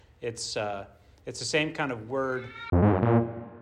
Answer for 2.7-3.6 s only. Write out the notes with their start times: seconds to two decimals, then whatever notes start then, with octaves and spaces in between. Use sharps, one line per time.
2.72 F2
2.82 G#2
2.92 F#2
3.02 A#2